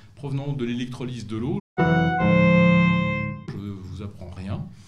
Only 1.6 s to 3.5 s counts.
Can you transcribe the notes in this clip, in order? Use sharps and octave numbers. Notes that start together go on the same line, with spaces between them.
F1 E3 F#3 F#5
D1 G#2 F3 C5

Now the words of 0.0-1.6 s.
provenant de l'électrolyse de l'eau.